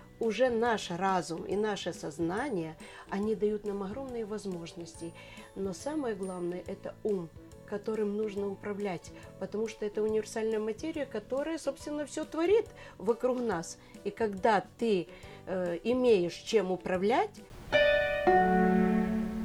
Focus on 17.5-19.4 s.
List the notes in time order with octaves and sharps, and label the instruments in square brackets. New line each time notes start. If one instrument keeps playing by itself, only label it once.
[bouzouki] D5 F#5 [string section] D#5
[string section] F#3 A3 [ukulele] F#4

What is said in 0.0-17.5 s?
уже наш разум и наше сознание, они дают нам огромные возможности. Но самое главное– это ум, которым нужно управлять, потому что это универсальная материя, которая, собственно, все творит вокруг нас. И когда ты э, имеешь чем управлять,